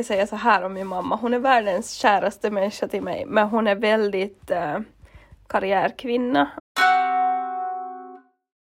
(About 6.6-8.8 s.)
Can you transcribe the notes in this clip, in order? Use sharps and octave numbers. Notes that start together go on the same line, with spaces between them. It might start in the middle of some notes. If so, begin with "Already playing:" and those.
C4 F#4 G4 F#5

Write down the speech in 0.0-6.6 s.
jag säga så här om min mamma. Hon är världens käraste människa till mig, men hon är väldigt eh, karriärkvinna